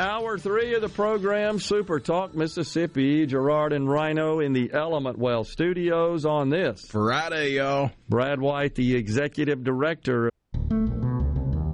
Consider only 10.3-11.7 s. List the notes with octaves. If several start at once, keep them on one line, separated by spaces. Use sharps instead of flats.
D1
A3
A#1
B2
C#2
C2
D#2